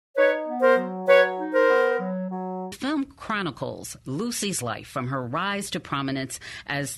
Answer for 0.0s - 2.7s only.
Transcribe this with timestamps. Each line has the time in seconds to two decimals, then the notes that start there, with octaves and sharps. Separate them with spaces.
0.16 D#4 B4 C#5
0.46 B3
0.61 A#4 C5
0.77 F#3
1.07 F#3 B4 C#5
1.38 D#4
1.53 A#4 C5
1.68 B3
1.99 F#3
2.29 F#3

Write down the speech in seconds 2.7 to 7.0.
film chronicles Lucy's life from her rise to prominence as